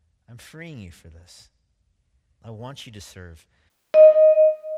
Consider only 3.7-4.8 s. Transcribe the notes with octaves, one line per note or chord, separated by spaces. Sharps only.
D#5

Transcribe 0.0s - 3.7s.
I'm freeing you for this. I want you to serve